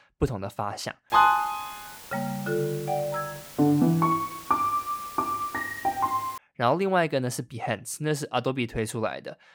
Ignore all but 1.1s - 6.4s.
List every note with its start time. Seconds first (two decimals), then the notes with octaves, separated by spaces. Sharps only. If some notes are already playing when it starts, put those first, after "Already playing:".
1.12 G#5 A5 C6 D#6 F#6
2.11 C#3 G3 A#3
2.46 D3 F4 A4
2.87 D5 F#5 G5
3.12 A#5 E6 G#6
3.58 D3
3.81 E3
4.02 C#6
4.51 D6
5.18 D6
5.55 A#6
5.85 G5
6.02 C6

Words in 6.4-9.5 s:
然后另外一个呢是 Behance，那是 Adobe 推出来的。